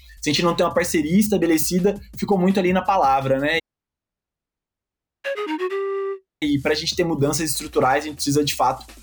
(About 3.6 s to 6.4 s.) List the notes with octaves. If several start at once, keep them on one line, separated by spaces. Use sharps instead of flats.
C#5
G#4
D#4
F#4
G4